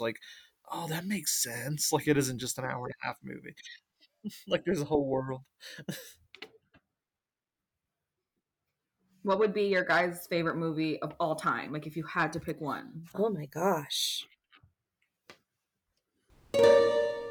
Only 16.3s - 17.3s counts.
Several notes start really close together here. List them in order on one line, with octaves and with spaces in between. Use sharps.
C#5 A#4 D5